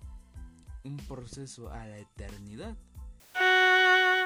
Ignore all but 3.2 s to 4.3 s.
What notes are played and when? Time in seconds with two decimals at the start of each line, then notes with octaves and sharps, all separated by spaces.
3.38 F#4